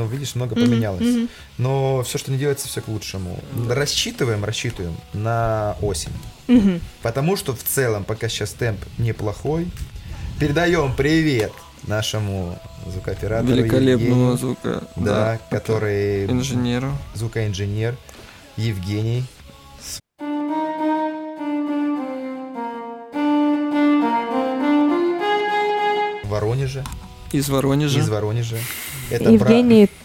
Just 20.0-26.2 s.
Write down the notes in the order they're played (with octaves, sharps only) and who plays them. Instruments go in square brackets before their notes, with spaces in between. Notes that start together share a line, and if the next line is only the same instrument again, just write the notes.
[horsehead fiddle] D4
D#4
D#4
D4
D4
C4
A#3
D4
D4
A#3
C4
D4
F4
G#4
G#4
G#4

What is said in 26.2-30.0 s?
Воронежа, из Воронежа. из Воронежа. Это бра- Евгений